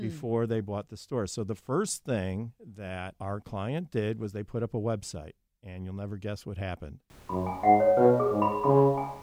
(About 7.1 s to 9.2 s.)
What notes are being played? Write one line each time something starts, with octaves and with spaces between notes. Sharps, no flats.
F#2 B5
G#5
G#2 F#5
C#5
B2 B4
G#4
G#2
B5
C#3 B5
G#5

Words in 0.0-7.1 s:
before they bought the store. So the first thing that our client did was they put up a website and you'll never guess what happened.